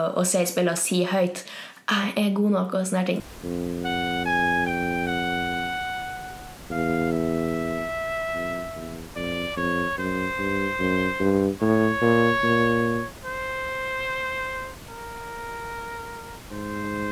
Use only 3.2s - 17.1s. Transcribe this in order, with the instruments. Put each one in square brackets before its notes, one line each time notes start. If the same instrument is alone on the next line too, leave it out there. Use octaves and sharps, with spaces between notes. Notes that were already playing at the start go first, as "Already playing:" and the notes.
[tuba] F2
[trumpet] F#5
G#5
G5
F#5
[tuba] E2 [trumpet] F5
[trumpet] E5
[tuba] F2
E2
[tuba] F2 [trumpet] D5
[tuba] F2 [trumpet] C#5
[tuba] F#2 [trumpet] C5
[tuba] G2
F#2
G2
[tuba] A2 [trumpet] C#5
[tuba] A#2
A#2
[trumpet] C5
A#4
[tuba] G#2 [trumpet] C5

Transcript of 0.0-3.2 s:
og se i speilet og si høyt jeg er god nok og sånne ting.